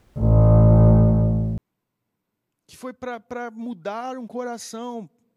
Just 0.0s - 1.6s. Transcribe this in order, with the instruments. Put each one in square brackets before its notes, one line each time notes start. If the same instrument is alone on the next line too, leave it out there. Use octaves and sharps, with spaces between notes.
[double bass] A1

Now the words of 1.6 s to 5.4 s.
que foi para mudar um coração,